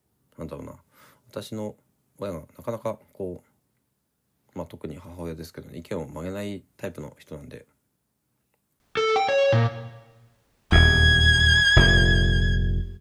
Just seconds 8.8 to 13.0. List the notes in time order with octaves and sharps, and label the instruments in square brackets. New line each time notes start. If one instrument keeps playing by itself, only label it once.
[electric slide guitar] A4
G5
C#5
A#2
[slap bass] D#1 E2 [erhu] G#6
[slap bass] F1 A#2